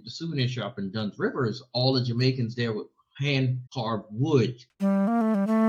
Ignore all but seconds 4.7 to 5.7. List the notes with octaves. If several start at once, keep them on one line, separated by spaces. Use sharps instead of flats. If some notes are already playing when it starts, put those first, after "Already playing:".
G3
A#3
A3
G3
A3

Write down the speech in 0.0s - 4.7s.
the souvenir shop in Dunn's River is all the Jamaicans there with hand carved wood,